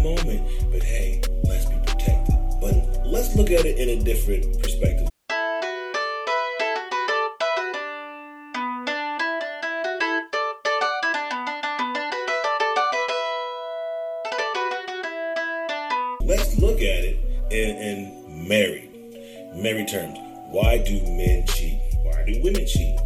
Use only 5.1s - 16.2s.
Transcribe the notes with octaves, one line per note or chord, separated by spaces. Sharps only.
E4 A4
F#4 B4
A4 D5
B4 E5
E4 A4
F#4
F#4 B4
A4 D5
B4 E5
F#4 B4
D4
B3
D4
E4
D4
E4
F#4
E4 A4
A4 D5
A4 D5
D5 F#5
E4
D4
B3
D4
D4
B3
D4
F#4 B4
B4 E5
A4 D5
A4 D5
D5 F#5
B4 E5
B4 E5
A4
B4
A4 D5
F#4 B4
F#4
F#4
E4
E4
D4
B3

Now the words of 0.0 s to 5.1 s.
moment. But hey, let's be protected. But let's look at it in a different perspective.